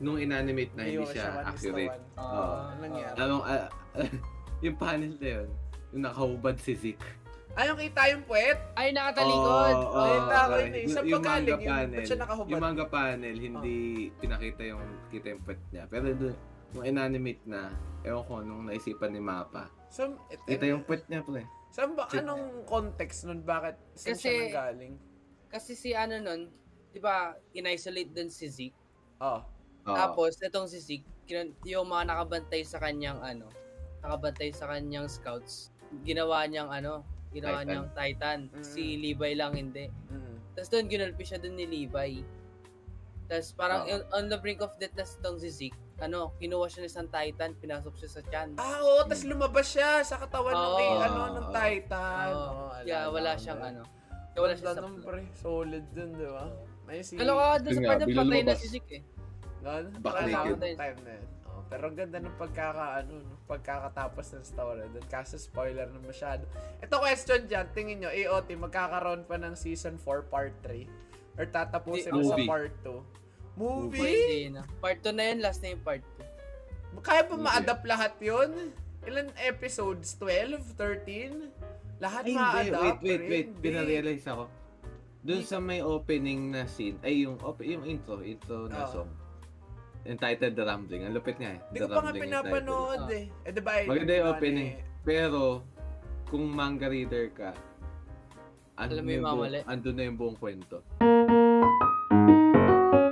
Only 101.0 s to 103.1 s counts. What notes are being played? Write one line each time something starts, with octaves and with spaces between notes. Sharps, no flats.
A#3
A#3
B5
D#6
G#2
D#4
F#1
F#4
C#4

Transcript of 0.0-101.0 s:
nung inanimate na hindi Ayoko siya accurate. Ah, Oo. Ano nangyari? Anong, ah, yung panel na yun, yung nakahubad si Zeke. Ayong kita yung puwet? Ay, nakatalikod! Oo, oo, tama okay. yun eh. Saan Yung pa galing manga yun? Ba't siya nakahubad? Yung manga panel, hindi pinakita yung, kita yung puwet niya. Pero doon, nung inanimate na, ewan ko, nung naisipan ni Mapa, So, et- kita yung puwet niya, pre. Saan ba, anong context nun? Bakit saan Kasi- siya nanggaling? Kasi si ano nun, di ba, in-isolate din si Zeke. Oh. Oo. Tapos, itong si Zeke, yung mga nakabantay sa kanyang ano, nakabantay sa kanyang scouts, ginawa niyang ano, ginawa Titan. niyang Titan. Mm. Si Levi lang hindi. Mm. Tapos doon, ginulpi siya doon ni Levi. Tapos parang Oo. on- on the brink of death na itong si Zeke, ano, kinuha siya ng isang Titan, pinasok siya sa chan. Ah, oo. Tapos lumabas siya sa katawan ng, Oo. kay, ano, ng. Titan. Oo. Oh, yeah, wala siyang ano. Wala siya sa Ganun, pre. Solid dun, di ba? May si... Ano ka doon sa biglang patay na si Zeke eh. Gan? Back Wala naked. akong time na yun. Oh, pero ang ganda ng pagkaka, ano, no, pagkakatapos ng story doon. Kaso spoiler na masyado. Ito question dyan, tingin nyo, AOT, magkakaroon pa ng season 4 part 3? Or tatapusin mo sa part 2? Movie? Na. Part 2 na yun, last na yung part 2. Kaya ba Movie. ma-adapt lahat yun? Ilan episodes? 12? 13? Lahat Ay, ma-adapt? Wait, wait, wait. Pinarealize ako. Doon sa may opening na scene, ay yung, op- yung intro, intro na Oo. song. Entitled The Rambling. Ang lupit nga eh. Hindi ko pa nga pinapanood eh. Eh, diba? eh, Maganda yung ano opening. eh, Pero, kung manga reader ka, Alam mo andun yung yung mamali. andun na yung buong kwento.